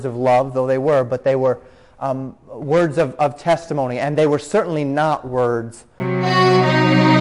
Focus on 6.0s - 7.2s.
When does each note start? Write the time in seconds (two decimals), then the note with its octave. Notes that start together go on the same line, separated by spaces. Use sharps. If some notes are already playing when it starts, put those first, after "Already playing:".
Already playing: C3 F#3
6.22 F#4
6.64 D#4